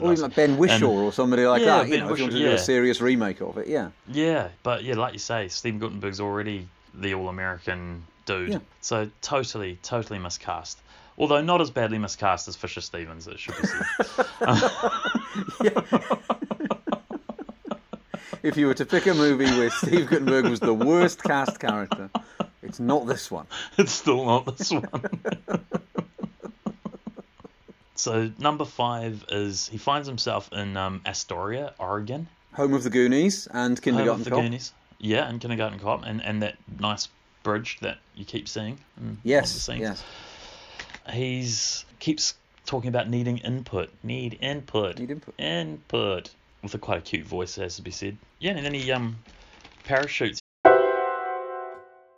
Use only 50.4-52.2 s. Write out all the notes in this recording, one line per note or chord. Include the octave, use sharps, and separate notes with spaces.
F#4 G4 B4 C5 E5 F#5